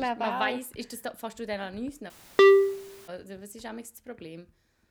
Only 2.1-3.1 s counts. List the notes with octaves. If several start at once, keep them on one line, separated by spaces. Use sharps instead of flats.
G4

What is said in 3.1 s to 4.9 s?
Also, was ist amigs das Problem?